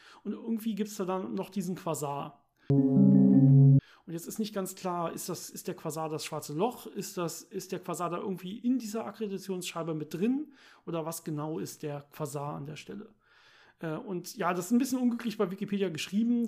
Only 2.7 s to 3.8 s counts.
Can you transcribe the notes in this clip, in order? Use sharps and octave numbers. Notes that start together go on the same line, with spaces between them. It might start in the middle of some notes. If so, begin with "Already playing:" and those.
Already playing: C#3
C4
G3
C4
C4
C4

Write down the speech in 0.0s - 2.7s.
Und irgendwie gibt es da dann noch diesen Quasar.